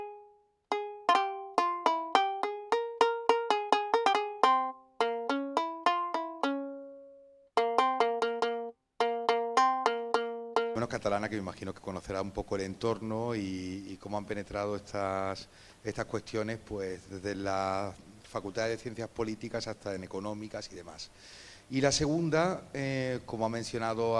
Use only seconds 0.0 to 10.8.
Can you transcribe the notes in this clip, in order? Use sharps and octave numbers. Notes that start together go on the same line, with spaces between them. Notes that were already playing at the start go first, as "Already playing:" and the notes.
Already playing: G#4
G#4
F4
G4
F4
E4
G4
G#4
A#4
A#4
A#4
G#4
G#4
A#4
G4
G#4
C4
A#3
C#4
E4
F4
E4
C#4
A#3
C4
A#3
A#3
A#3
A#3
A#3
C4
A#3
A#3
A#3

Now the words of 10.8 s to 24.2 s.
menos catalana, que me imagino que conocerá un poco el entorno y, y cómo han penetrado estas, estas cuestiones pues desde la Facultad de Ciencias Políticas hasta en económicas y demás. Y la segunda, eh, como ha mencionado